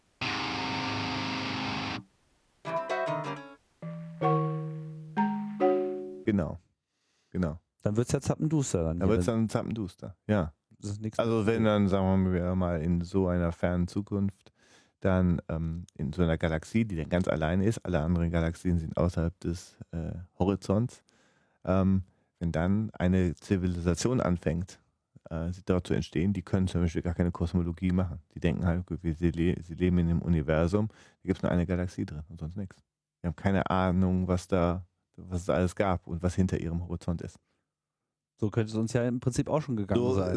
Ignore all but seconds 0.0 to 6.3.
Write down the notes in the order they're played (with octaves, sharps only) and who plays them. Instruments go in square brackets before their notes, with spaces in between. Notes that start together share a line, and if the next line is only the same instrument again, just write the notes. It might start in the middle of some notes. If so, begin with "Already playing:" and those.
[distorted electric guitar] G#2 C3
[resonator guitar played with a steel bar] A2 C#3 E3 G3
G3 C4
G3 F#4 C5 D#5 E5 F#5
B2 D3 D#3 D#5
G2 D3 G3 A#3 C4 C#4
C#4
[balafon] E3
D#3 E4 A#4 F#5 C#6
G#3 A#5
D4 F#4 C#5 F#5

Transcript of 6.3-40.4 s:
Genau. Genau. Dann wird es ja zappenduster. Dann, dann wird es dann zappenduster, ja. also wenn dann, sagen wir mal, in so einer fernen Zukunft, dann ähm, in so einer Galaxie, die dann ganz alleine ist, alle anderen Galaxien sind außerhalb des äh, Horizonts, ähm, wenn dann eine Zivilisation anfängt, äh, dort zu entstehen, die können zum Beispiel gar keine Kosmologie machen. Die denken halt, sie, le sie leben in einem Universum, da gibt es nur eine Galaxie drin und sonst nichts. Die haben keine Ahnung, was da, was es alles gab und was hinter ihrem Horizont ist. So könnte es uns ja im Prinzip auch schon gegangen so, sein.